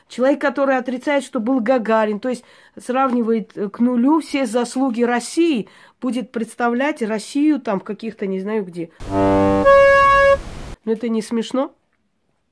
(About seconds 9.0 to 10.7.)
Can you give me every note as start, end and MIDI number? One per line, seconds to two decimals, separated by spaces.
9.08 9.62 43
9.65 10.33 73